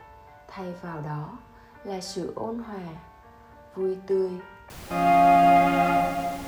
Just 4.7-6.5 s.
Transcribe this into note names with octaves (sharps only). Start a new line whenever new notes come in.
F3 C#4 D#5 F5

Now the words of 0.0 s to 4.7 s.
Thay vào đó là sự ôn hòa, vui tươi,